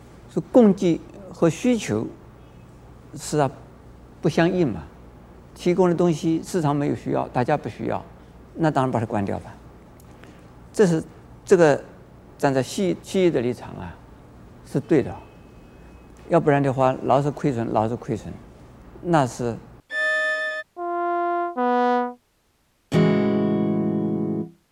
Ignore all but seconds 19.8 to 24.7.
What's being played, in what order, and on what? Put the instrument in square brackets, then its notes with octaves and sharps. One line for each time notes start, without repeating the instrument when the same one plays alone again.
[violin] D#5 A6
[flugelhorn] F4
B3
[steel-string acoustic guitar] A2 C#3 E3 G#3 F#4